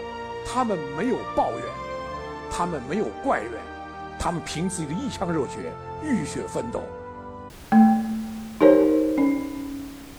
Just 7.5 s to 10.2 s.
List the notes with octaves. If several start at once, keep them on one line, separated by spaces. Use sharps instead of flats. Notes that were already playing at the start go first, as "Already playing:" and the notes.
A3
D#4 G4 A#4 C5 C#5
C#4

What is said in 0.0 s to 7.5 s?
他们没有抱怨，他们没有怪怨，他们凭自己的一腔热血浴血奋斗。